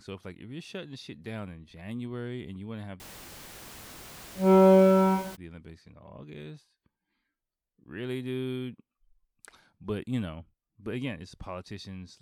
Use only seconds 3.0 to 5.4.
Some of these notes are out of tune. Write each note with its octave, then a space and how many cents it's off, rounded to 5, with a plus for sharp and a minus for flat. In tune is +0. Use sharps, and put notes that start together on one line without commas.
F#3 +45